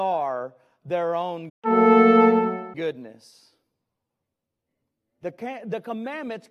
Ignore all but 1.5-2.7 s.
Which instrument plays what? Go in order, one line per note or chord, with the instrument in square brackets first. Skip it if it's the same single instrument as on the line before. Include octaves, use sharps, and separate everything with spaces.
[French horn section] F#3 A3 A#3 [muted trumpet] A4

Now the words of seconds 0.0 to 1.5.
are their own